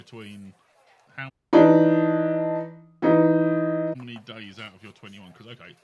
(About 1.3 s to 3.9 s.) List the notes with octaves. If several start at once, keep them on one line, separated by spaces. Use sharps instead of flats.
E3 D4 D#4
E3 D#4